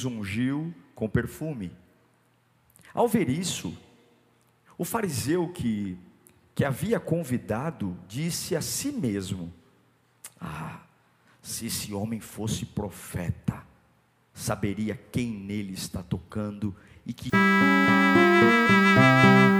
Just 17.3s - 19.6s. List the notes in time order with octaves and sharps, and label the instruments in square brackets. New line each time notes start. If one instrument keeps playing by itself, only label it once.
[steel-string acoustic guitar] G3 [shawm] E4
[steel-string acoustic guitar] C#4
G3
F4
A#3
G3
C3
G3